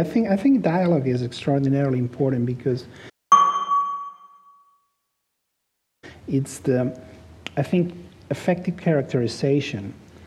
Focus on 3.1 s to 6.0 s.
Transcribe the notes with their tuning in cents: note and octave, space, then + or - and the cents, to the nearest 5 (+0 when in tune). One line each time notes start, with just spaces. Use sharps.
C#6 +35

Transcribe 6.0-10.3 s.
it's the, I think, effective characterization.